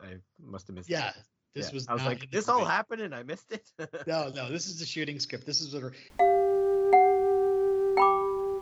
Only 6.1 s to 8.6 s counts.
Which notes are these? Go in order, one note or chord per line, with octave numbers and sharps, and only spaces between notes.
G4 F5
F#5
G5 B5 D6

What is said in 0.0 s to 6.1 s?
I must have missed. "Yeah, that. this Yeah. was." I was like, this all movie." happened and I missed it. No, no, this is the shooting script. This is what